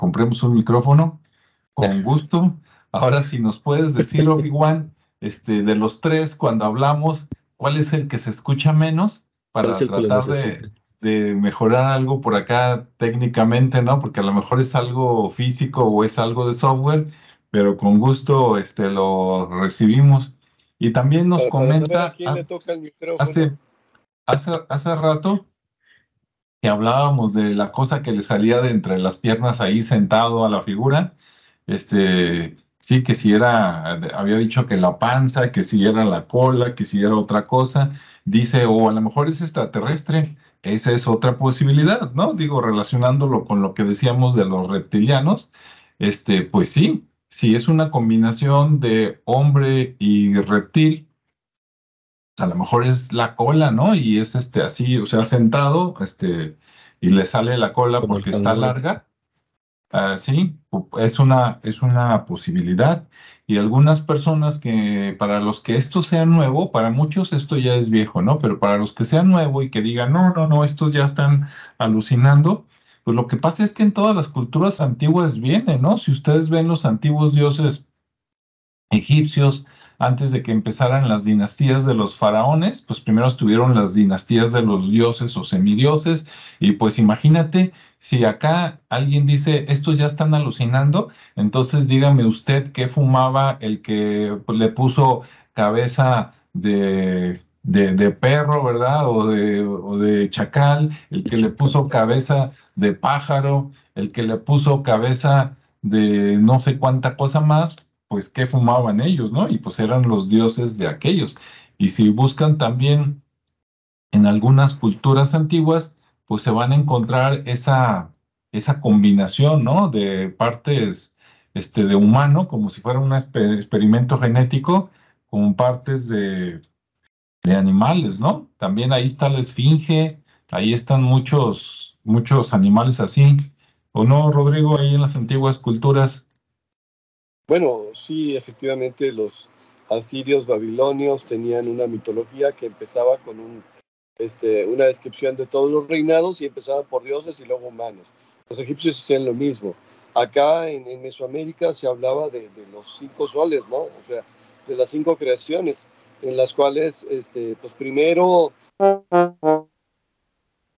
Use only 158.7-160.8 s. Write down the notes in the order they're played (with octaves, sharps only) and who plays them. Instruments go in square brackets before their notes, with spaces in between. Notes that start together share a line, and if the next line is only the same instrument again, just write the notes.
[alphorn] G3
F3
D#3